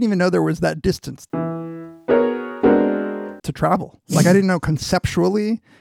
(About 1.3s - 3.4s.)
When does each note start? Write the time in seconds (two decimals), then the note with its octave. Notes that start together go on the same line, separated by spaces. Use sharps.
1.33 E3
2.08 B3 F#4 G#4 A#4 C#5
2.63 G#3 B3 C4 D4 F#4 A#4